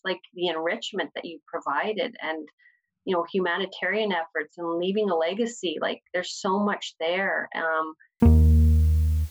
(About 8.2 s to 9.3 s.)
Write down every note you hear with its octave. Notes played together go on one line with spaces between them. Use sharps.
D#2 A#3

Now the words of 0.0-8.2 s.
like the enrichment that you provided, and you know humanitarian efforts and leaving a legacy. Like, there's so much there. Um,